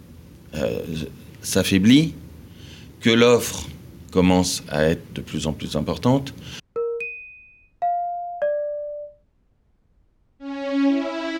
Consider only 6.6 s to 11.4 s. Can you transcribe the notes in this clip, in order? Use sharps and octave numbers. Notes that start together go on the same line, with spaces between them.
A#4
D#7
F5
D5
C#4
E4